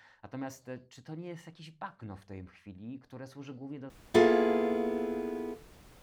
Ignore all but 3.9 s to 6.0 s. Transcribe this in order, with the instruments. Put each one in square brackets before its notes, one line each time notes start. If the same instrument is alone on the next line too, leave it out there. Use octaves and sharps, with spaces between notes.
[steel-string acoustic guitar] A#3 B3 E4 F4 G#4 A4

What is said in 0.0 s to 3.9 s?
Natomiast e, czy to nie jest jakieś bagno w tej chwili, które służy głównie do